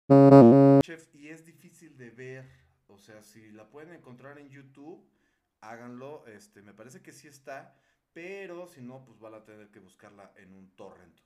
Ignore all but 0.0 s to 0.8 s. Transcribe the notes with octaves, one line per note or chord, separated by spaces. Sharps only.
C#3
C#3
A#2
C#3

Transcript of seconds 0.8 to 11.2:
chef y es difícil de ver. O sea, si la pueden encontrar en YouTube, háganlo. Este, me parece que sí está, pero si no, pues van a tener que buscarla en un torrent